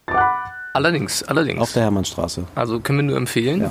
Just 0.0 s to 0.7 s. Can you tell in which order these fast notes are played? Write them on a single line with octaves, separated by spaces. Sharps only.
A6 D6 F#5 F#6 B5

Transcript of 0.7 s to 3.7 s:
Allerdings, allerdings. Auf der Hermannstraße. Also können wir nur empfehlen.